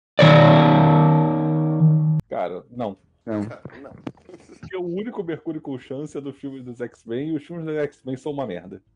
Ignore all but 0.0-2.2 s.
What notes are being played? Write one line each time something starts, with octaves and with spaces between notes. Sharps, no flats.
D#3 C#5 D5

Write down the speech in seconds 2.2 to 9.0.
Cara, não. Não. Cara, não. Porque o único Mercúrio com chance é do filme dos X-Men e os filmes dos X-Men são uma merda.